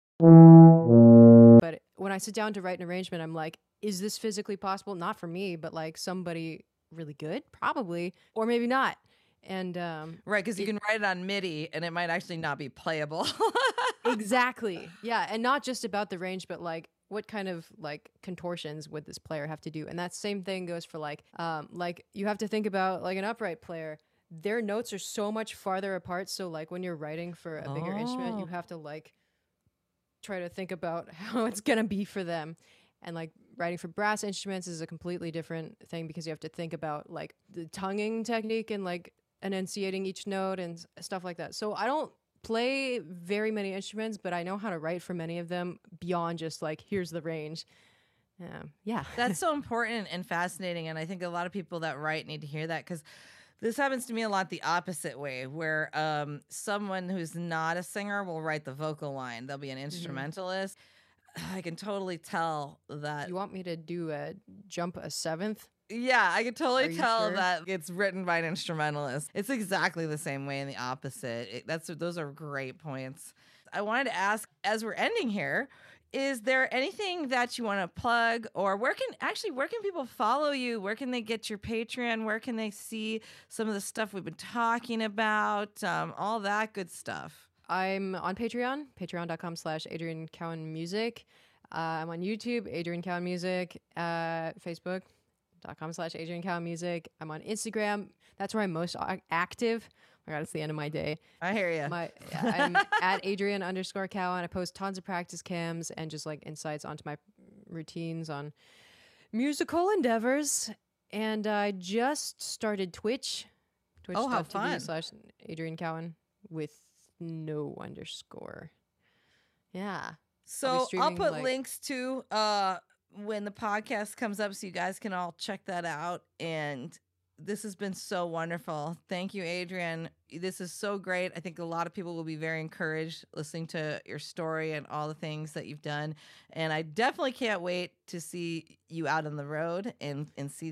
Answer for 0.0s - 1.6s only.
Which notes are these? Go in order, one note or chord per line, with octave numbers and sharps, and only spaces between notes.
E3
A#2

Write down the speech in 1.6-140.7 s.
But when I sit down to write an arrangement, I'm like, is this physically possible? Not for me, but like somebody really good? Probably. Or maybe not. And um Right, because you can write it on MIDI and it might actually not be playable. exactly yeah and not just about the range but like what kind of like contortions would this player have to do and that same thing goes for like um like you have to think about like an upright player their notes are so much farther apart. So like when you're writing for a bigger instrument you have to like try to think about how it's gonna be for them. And like writing for brass instruments is a completely different thing because you have to think about like the tonguing technique and like enunciating each note and stuff like that. So i don't play very many instruments but i know how to write for many of them beyond just like here's the range. Um, yeah. That's so important and fascinating. And I think a lot of people that write need to hear that because this happens to me a lot the opposite way, where um, someone who's not a singer will write the vocal line. They'll be an instrumentalist. I can totally tell that. you want me to do a jump a seventh yeah, I can totally tell sure? that it's written by an instrumentalist. It's exactly the same way in the opposite. It, that's those are great points. I wanted to ask as we're ending here, is there anything that you want to plug or where can actually where can people follow you? Where can they get your Patreon? Where can they see some of the stuff we've been talking about? Um, all that good stuff. I'm on Patreon, patreon.com slash Adrienne Cowan Music. Uh, I'm on YouTube, Adrienne Cowan Music, uh, Facebook.com slash Adrienne Cowan Music. I'm on Instagram. That's where I'm most active. Oh my God, it's the end of my day. I hear you. My I'm at Adrienne underscore Cowan. I post tons of practice cams and just like insights onto my routines on musical endeavors. And I just started Twitch. Oh, how fun. slash Adrienne Cowan with no underscore. Yeah. So I'll I'll, put like- links to uh when the podcast comes up so you guys can all check that out and this has been so wonderful. Thank you, Adrienne. This is so great. I think a lot of people will be very encouraged listening to your story and all the things that you've done. And I definitely can't wait to see you out on the road and, and see